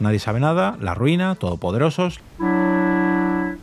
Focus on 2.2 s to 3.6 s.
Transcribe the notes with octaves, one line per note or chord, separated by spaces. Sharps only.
F#3 D4 E4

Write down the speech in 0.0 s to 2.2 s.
Nadie sabe nada, La Ruina, Todopoderosos,